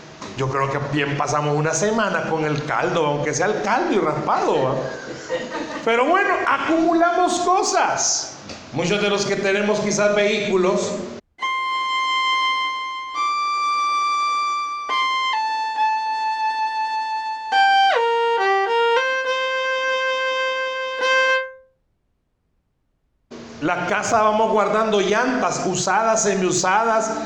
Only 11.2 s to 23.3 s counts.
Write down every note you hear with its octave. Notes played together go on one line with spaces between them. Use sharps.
C6
D6
C6
A5
A5
G5
A#4
G4
A#4
C5
C5
C5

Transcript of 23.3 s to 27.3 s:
la casa vamos guardando llantas usadas, semiusadas.